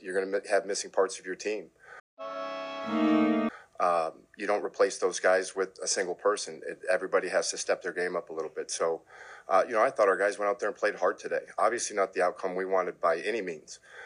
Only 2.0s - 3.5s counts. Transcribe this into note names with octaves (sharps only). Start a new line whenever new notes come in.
C#4 E5
A3 A#3 D#4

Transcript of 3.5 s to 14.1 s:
Um, you don't replace those guys with a single person. It, everybody has to step their game up a little bit. So, uh, you know, I thought our guys went out there and played hard today. Obviously, not the outcome we wanted by any means,